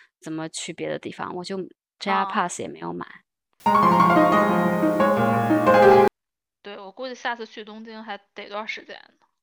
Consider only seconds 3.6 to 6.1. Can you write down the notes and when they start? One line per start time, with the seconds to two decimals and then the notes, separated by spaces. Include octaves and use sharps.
3.66 G#3 A#5
3.75 C#6
3.83 F3 C6
3.91 A#5
4.00 F3 C#6
4.10 F5
4.16 D#4 D#5
4.32 G#3 D#5
4.49 F3
4.65 F3
4.83 D#4
4.99 G#3 C#5
5.16 A#2
5.33 A#2
5.50 D#4
5.67 G#3 C5
5.74 G#4
5.82 A#2 G4
5.91 G#4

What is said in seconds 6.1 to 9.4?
对，我估计下次去东京还得段时间呢。